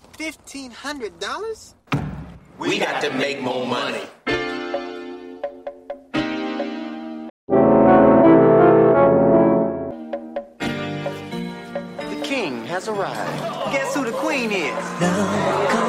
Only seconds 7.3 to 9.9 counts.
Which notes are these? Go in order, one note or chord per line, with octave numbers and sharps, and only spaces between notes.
E2 C#3 F#3 A3 C4 G4
F#4
C3 E3 A3 E4
F4
F2 C#3 F#3 A3 C#4
E4